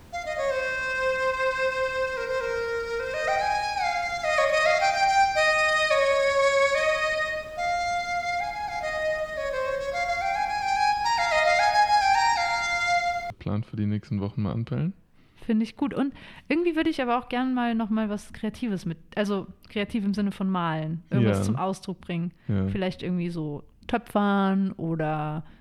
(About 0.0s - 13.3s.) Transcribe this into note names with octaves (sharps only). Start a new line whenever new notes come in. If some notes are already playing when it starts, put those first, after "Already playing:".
F5
D#5
C#5
C5
A#4
C5
A#4
C5
D#5
G5
G#5
F5
D#5
C#5
C#5
D#5
F5
G5
G5
G5
D#5
C#5
D#5
F5
G#5
G#5
F5
D#5
D#5
C#5
C5
C#5
C#5
F5
F5
G5
G#5
G#5
G5
G#5
A#5
F5
D#5
F5
G#5
G#5
G#5
G5
A#5
F5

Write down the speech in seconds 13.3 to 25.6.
Plan für die nächsten Wochen mal anpeilen. Finde ich gut. Und irgendwie würde ich aber auch gerne mal noch mal was Kreatives mit, also kreativ im Sinne von malen, irgendwas Ja. zum Ausdruck bringen. Ja. Vielleicht irgendwie so töpfern oder